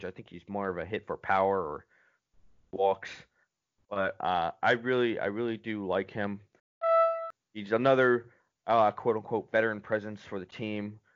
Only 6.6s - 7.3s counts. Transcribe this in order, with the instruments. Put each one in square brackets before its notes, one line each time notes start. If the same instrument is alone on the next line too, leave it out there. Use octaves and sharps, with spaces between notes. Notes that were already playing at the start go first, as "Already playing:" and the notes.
[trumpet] E5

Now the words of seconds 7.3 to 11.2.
He's another uh, quote unquote veteran presence for the team.